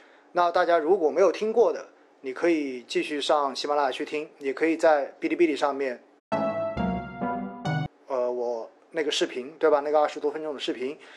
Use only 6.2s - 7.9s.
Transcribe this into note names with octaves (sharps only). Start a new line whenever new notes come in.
G#2 E3 A3 C#4 E5
C#2 B2 F#3 A#3 F5
B2 G3 B3
C3 D#3 G3 F#5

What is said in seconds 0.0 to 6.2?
那大家如果没有听过的，你可以继续上喜马拉雅去听，也可以在哔哩哔哩上面，